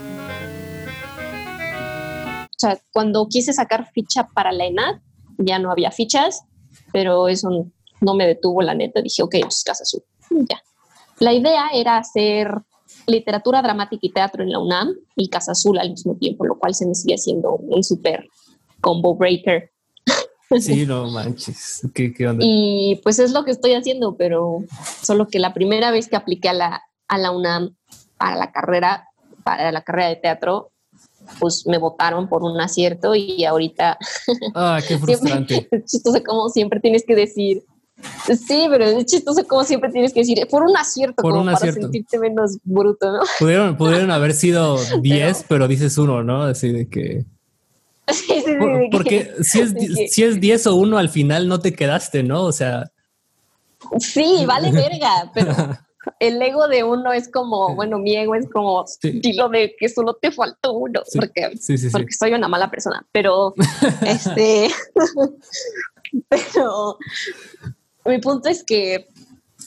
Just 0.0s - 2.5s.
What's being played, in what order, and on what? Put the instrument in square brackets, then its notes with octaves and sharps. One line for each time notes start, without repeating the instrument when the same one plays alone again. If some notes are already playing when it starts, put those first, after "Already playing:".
Already playing: [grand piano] C#3 [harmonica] G#3
[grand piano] F#3
[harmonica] C#4
[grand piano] F#2 [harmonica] C4
[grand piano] D#3 [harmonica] A3
[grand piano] F#3
D#2
[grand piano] C3 [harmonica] C4
[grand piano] D#3 [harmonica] C#4
[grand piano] E2 [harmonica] C4 D#4
[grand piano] C3 [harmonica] G#4
[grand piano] E3 [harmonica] F#4
[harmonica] E4
[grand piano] C2
[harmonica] D#4 F#4
[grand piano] C3
D#3
E2
[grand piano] C4 [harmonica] F#4 A4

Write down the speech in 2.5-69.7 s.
o sea, cuando quise sacar ficha para la ENAD, ya no había fichas, pero eso no, me detuvo la neta. Dije, ok, pues Casa Azul, ya. La idea era hacer literatura dramática y teatro en la UNAM y Casa Azul al mismo tiempo, lo cual se me sigue haciendo un súper combo breaker. Sí, no manches. ¿Qué, qué onda? Y pues es lo que estoy haciendo, pero solo que la primera vez que apliqué a la, a la UNAM para la carrera, para la carrera de teatro, pues me votaron por un acierto y ahorita... Ah, qué frustrante. es chistoso como siempre tienes que decir, Sí, pero es chistoso como siempre tienes que decir, por un acierto, Por como un para acierto. sentirte menos bruto, ¿no? Pudieron, pudieron haber sido 10, pero, dices uno, ¿no? Así de que... Sí, sí, sí, por- de que- porque si es, de que- si es 10 o 1 al final no te quedaste, ¿no? O sea, Sí, vale verga, pero el ego de uno es como, bueno, mi ego es como, Sí. digo de que solo te faltó uno, porque, porque soy una mala persona, pero, este, pero mi punto es que,